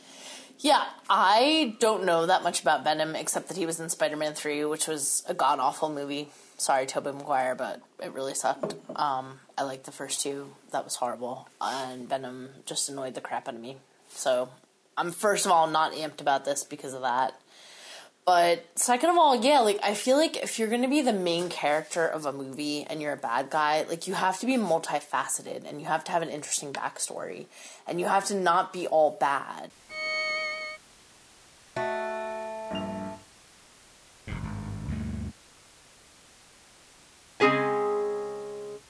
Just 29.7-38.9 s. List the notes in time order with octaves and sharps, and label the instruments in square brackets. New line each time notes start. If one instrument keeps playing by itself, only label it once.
[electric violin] D#5 C#7
[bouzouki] A3 [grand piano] F#4 D#5
[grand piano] A#1 G2 F7
[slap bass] F1 D#2 G#2
G#1 G2
D2 G2 A#2 A3
[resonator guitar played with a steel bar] C#3 G#3 C4 G#4 B4 G#5